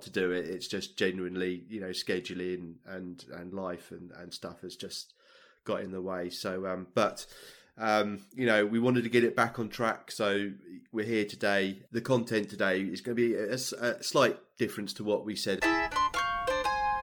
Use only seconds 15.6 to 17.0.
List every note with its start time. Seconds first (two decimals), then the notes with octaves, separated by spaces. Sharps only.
15.62 E4 G#4 E5 A5
15.91 D4 B5 C6
16.14 F5 C#6 G6
16.47 D4 C5
16.64 C5 G#5